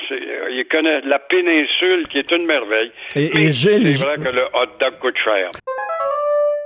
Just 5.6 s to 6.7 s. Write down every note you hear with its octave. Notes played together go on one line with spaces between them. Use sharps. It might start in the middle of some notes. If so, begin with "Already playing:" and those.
C5
G#5
E5
C#5
D5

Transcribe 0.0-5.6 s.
C'est- Ils connaissent la péninsule qui est une merveille. Et- Gilles- c'est vrai que le hot dog coûte cher.